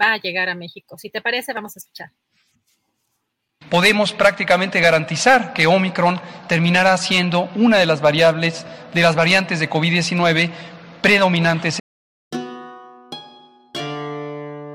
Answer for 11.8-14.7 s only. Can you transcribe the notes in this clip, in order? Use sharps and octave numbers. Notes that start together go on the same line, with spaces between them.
B3 F#4
G#5
D3 D5 F5 C#6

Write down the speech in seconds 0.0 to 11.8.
va a llegar a México. Si te parece, vamos a escuchar. Podemos prácticamente garantizar que Omicron terminará siendo una de las variables, de las variantes de COVID-19 predominantes